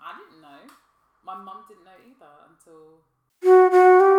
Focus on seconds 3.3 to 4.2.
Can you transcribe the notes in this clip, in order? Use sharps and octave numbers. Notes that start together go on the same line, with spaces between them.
F#4
F#4
G4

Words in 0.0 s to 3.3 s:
I didn't know. My mum didn't know either until